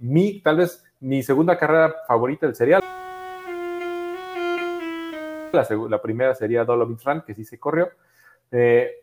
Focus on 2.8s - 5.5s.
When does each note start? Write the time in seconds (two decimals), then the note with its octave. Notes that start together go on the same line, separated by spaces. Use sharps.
2.81 F#4
3.47 F4
3.80 F4
4.14 F#4
4.35 F4
4.58 F4
4.79 E4
5.12 D#4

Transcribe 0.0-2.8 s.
Mi, tal vez mi segunda carrera favorita sería,